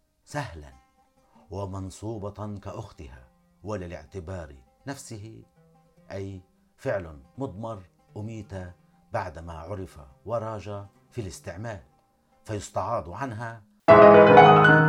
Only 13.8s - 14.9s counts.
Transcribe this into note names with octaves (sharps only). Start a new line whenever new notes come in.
G#2 E3 E5
D#5
B4
G#2 D#3 B4
F#5
D#6
E6
F#6
D#3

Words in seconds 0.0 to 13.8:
سهلا ومنصوبة كأختها وللاعتبار نفسه أي فعل مضمر أميت بعدما عرف وراج في الاستعمال فيستعاض عنها